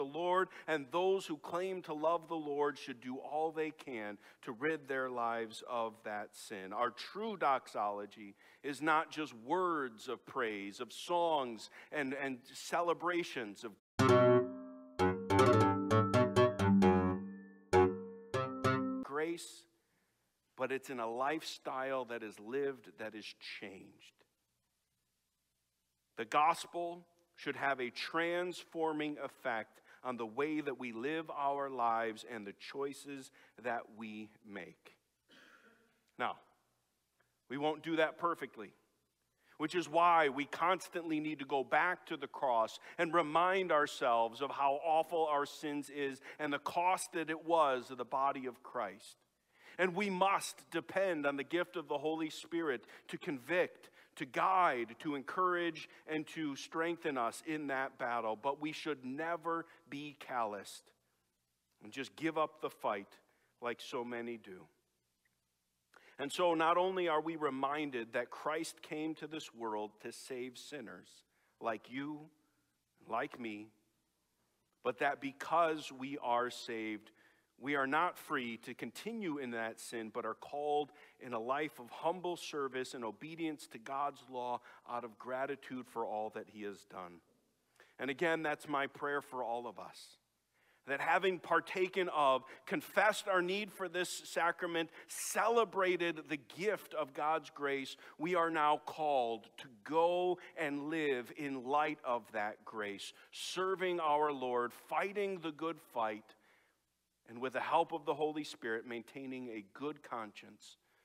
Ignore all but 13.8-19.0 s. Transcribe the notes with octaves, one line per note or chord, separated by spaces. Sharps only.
C3
B2
F#2
G2
C3
B2
A2
G2
A2
B2
B2
G2
F#2
F#2
C3
C3